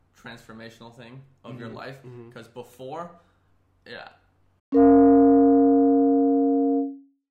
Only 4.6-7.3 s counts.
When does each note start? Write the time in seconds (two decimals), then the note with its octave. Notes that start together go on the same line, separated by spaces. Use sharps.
4.72 C#4 A#4 F5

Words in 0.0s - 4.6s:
transformational thing of your life because before, yeah,